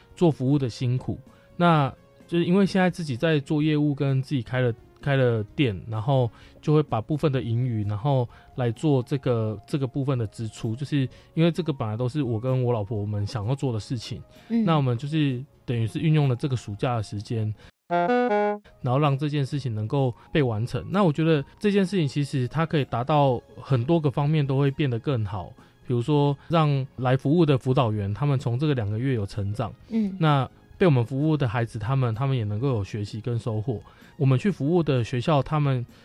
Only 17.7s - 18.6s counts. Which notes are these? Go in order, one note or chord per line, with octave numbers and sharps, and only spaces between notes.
F3
B3
G#3